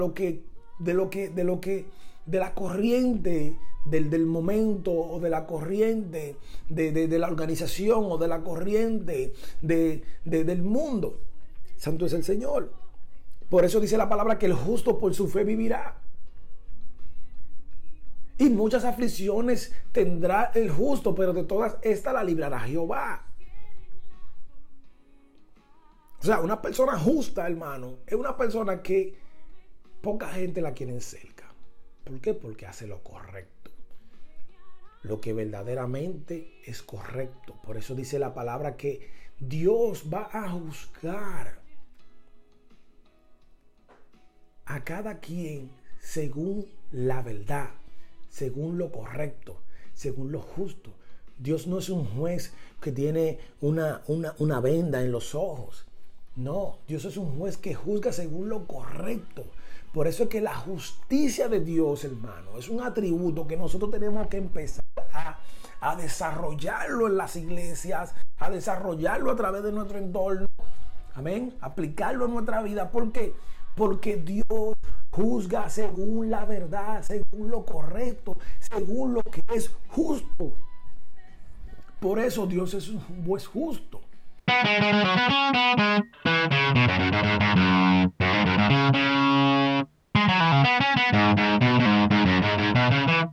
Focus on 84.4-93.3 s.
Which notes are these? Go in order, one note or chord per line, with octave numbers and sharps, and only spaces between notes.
B3
G#3
G#3
G#3
F#3
B3
C#4
B3
G#3
E3
C#3
B2
F#2
F#2
G#2
G#2
G#2
F#2
F#2
G#2
F#2
G#2
C#3
C#3
G#3
F#3
E3
C#3
B3
C#4
B3
G#2
G#2
B2
B2
G#2
G#2
F#2
G#2
G#2
B2
C#3
E3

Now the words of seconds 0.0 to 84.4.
lo que de lo que de lo que de la corriente del, momento o de la corriente de, la organización o de la corriente del mundo. Santo es el Señor. Por eso dice la palabra que el justo por su fe vivirá. Y muchas aflicciones tendrá el justo, pero de todas estas la librará Jehová. O sea, una persona justa, hermano, es una persona que poca gente la quiere cerca. ¿Por qué? Porque hace lo correcto. Lo que verdaderamente es correcto. Por eso dice la palabra que Dios va a juzgar a cada quien según la verdad según lo correcto, según lo justo. Dios no es un juez que tiene una, una, venda en los ojos. No, Dios es un juez que juzga según lo correcto. Por eso es que la justicia de Dios, hermano, es un atributo que nosotros tenemos que empezar a, a desarrollarlo en las iglesias, a desarrollarlo a través de nuestro entorno. Amén. Aplicarlo en nuestra vida. ¿Por qué? Porque Dios juzga según la verdad, según lo correcto, según lo que es justo. Por eso Dios es un justo,